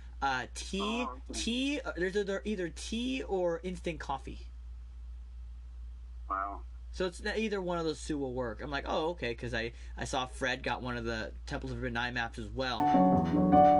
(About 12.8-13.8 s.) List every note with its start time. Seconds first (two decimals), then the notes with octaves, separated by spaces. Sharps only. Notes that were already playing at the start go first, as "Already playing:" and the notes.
Already playing: D2 F#5 A5
12.94 C#3 F#3
13.13 E2
13.33 D3 F#3
13.52 D2 D5 F#5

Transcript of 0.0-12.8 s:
uh, tea okay. tea. uh, There's either either tea or instant coffee. wow. So it's either one of those two will work. I'm like, oh, okay, because I, I saw Fred got one of the Temples of Nine maps as well.